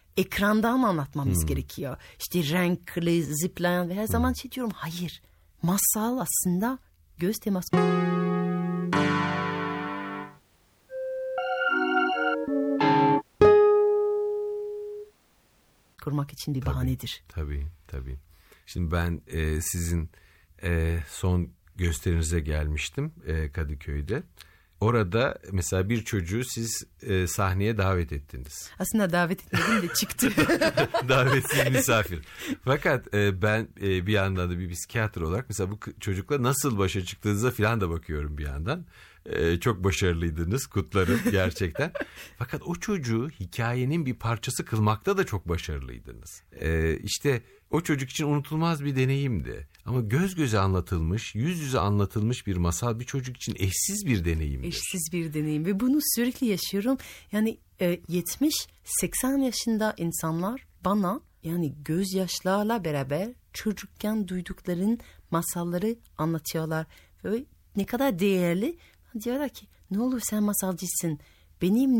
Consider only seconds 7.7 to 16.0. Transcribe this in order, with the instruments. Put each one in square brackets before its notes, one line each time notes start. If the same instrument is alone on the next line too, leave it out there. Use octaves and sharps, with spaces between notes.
[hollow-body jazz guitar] F3 [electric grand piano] F#4 G#4
[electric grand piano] G2 D3
[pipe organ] C5
[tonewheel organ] F#5 F6
[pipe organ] C4 D#4 F#4
D#4 A#4 C#5
[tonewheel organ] C#4 [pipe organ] A4 D5
[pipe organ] C#3 [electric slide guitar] D#4 G#4 A5
[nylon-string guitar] G#4 D#5